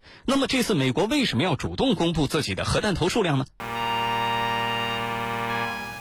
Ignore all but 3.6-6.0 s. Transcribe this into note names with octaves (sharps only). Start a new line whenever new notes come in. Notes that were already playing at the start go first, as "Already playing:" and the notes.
Already playing: A#2 G3
A#5
G#5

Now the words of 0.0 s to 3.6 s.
那么这次美国为什么要主动公布自己的核弹头数量呢？